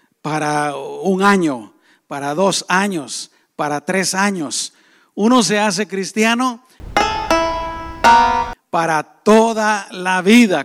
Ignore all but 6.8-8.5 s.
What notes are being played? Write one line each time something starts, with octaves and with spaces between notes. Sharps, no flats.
G#4 A4
E4
A#3 B3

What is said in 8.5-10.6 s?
para toda la vida.